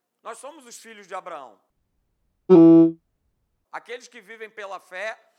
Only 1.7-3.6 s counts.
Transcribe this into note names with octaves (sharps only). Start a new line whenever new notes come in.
F#3
E3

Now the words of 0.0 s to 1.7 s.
Nós somos os filhos de Abraão.